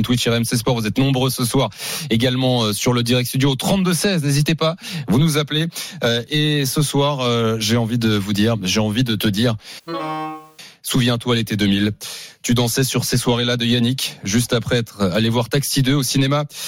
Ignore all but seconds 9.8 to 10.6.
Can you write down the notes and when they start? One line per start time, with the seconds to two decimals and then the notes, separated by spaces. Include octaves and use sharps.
9.87 E3
9.93 C#4
9.99 D#3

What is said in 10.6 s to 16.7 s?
souviens-toi l'été 2000, tu dansais sur ces soirées-là de Yannick, juste après être allé voir Taxi 2 au cinéma.